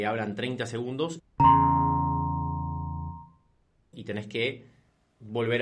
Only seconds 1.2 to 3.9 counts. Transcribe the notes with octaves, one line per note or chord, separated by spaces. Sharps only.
E2 C#3 A#5 C6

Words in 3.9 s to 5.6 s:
y tenés que volver